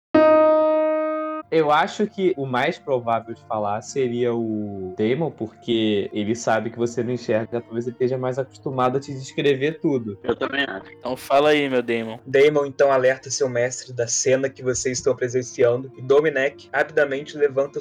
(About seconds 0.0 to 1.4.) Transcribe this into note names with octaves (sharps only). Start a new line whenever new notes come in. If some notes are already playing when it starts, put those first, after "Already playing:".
D#4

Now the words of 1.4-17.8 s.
Eu acho que o mais provável de falar seria o Damon, porque ele sabe que você não enxerga, talvez ele esteja mais acostumado a te descrever tudo. Eu também acho. Então fala aí, meu Damon. Damon então alerta seu mestre da cena que vocês estão presenciando e Dominek rapidamente levanta